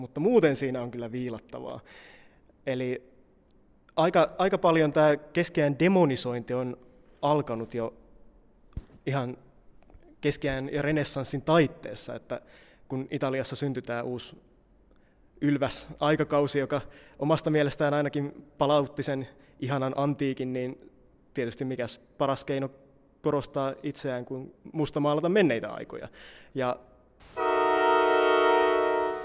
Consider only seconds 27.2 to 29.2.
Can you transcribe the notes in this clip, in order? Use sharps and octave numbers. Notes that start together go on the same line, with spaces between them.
D#4 F#4 A4 A#4 D#5 E5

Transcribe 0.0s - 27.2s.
mutta muuten siinä on kyllä viilattavaa. Eli aika, aika paljon tämä keskeään demonisointi on alkanut jo ihan keskeään ja renessanssin taitteessa, että kun Italiassa syntyi tämä uusi ylväs aikakausi, joka omasta mielestään ainakin palautti sen ihanan antiikin, niin tietysti mikäs paras keino korostaa itseään kuin mustamaalata menneitä aikoja. Ja